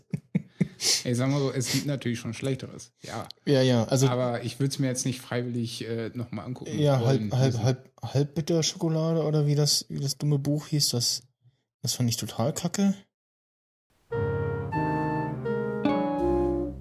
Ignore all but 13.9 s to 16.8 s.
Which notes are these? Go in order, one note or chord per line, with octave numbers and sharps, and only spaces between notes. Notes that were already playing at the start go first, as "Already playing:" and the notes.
F2 G#2 C#3 A#4
D2 C3 D#3 A5
G#3 A#4
E3 F#3 D4 C#5 G#5
C2 F4